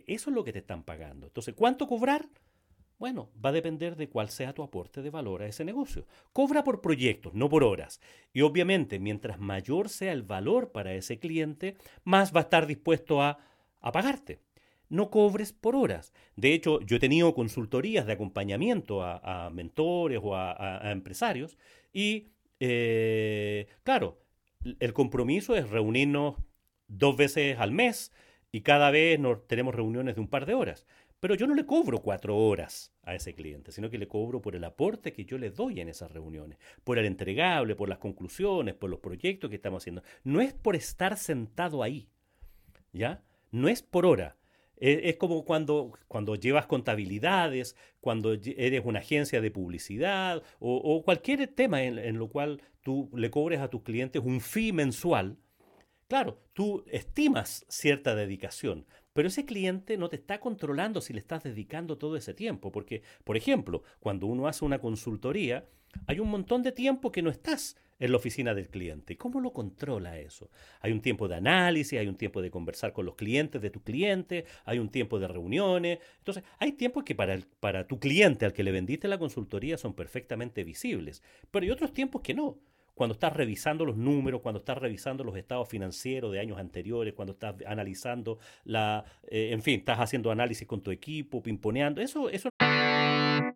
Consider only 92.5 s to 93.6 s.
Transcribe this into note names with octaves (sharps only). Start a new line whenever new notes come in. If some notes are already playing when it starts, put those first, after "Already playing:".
D3 B3 D4 F#4